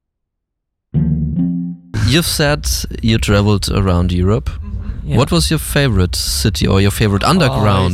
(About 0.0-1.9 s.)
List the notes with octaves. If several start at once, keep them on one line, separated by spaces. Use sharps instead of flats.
D2 D#3 F3 A#3
F3 C4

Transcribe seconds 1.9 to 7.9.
You've said you traveled around Europe. Yeah. What was your favorite city or your favorite Oh, underground?